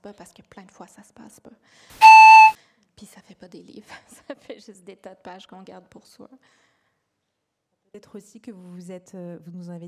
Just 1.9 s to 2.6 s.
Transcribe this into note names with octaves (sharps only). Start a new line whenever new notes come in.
A5